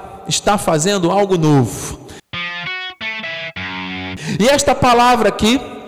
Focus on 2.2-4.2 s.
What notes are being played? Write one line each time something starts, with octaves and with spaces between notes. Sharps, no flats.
F3
F#4
A3
E5 G#5
F#2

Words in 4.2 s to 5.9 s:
E esta palavra aqui,